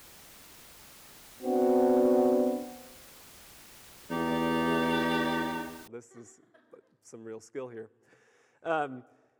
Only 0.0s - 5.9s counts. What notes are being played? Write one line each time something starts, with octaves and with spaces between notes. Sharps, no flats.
B3 C4 D4 F#4
E2 D#4 G4 D5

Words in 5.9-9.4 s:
This is some real skill here. Um,